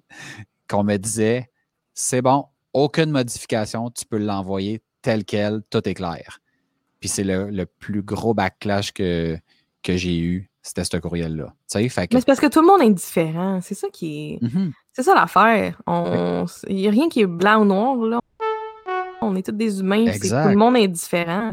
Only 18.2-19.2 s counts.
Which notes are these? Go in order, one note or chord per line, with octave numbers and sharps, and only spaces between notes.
A4
F#4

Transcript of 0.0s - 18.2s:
qu'on me disait c'est bon, aucune modification, tu peux l'envoyer tel quel, tout est clair. Puis c'est le, le plus gros backlash que, que j'ai eu, c'était ce courriel-là. Mais c'est parce que tout le monde est différent. C'est ça qui est. Mhm. C'est ça l'affaire. On... Il n'y a rien qui est blanc ou noir, là.